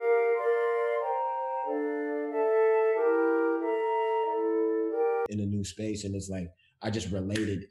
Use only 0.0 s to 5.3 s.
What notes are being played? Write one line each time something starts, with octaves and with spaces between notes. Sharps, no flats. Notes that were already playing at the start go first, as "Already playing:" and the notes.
Already playing: G4 A#4 F5
A#4 D5 F5 C6
C5 G5 A#5
D4 A4 D5 F5
A4 E5 A5
E4 G4 A#4
A4 E5 A#5
E4 A4 D5
G4 A#4 D5 G5